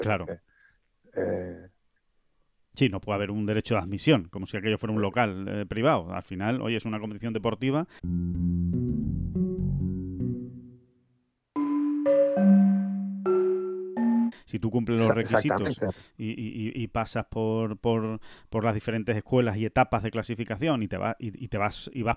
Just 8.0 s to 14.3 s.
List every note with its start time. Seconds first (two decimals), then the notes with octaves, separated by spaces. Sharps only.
8.04 F2
8.35 F2
8.73 B2
8.89 D2
9.02 F1
9.35 F#3
9.58 F#1
9.80 F#2
10.20 B2
11.56 D4
12.06 C#5
12.37 G3
13.26 F#4
13.97 A#3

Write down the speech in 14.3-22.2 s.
Si tú cumples los requisitos y, pasas por, por, las diferentes escuelas y etapas de clasificación y te, vas y, te vas y vas